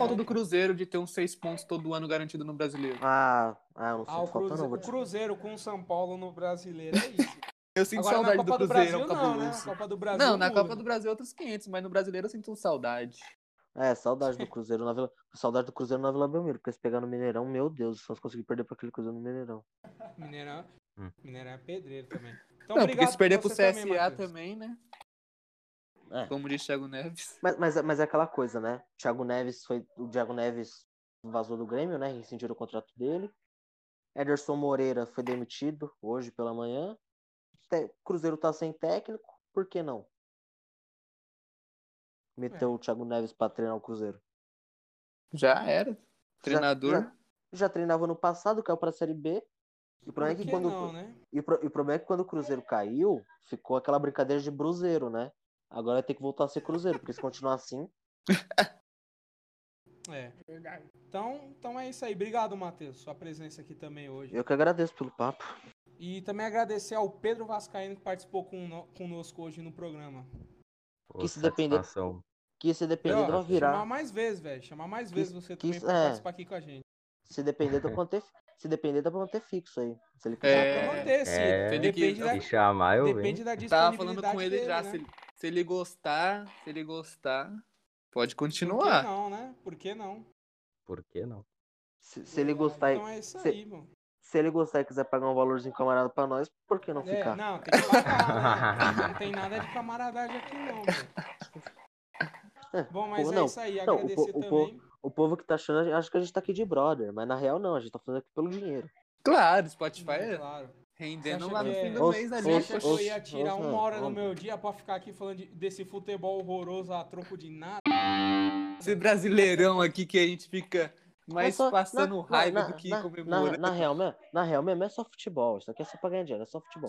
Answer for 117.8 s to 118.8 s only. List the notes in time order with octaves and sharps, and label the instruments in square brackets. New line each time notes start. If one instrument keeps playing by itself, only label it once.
[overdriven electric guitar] D4 G5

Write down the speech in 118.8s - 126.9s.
Esse brasileirão aqui que a gente fica Mas só- passando na- raiva na- do que na, comemorando. Na, na real, mesmo, na real mesmo é só futebol. Isso aqui é só pra ganhar dinheiro, é só futebol.